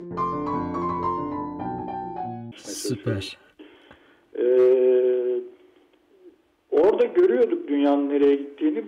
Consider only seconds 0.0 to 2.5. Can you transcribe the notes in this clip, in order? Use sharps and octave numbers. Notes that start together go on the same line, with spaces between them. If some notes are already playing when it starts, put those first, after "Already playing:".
Already playing: F3
F1
C6 D6
D3
B5 C#6
F2
F3 C#6
C6
B5 C#6
F1
A#5 C6
D3
A5 B5
F2
B1 G5 A5
B1 G#5
G5 A5
F3
F#5 G#5
A#2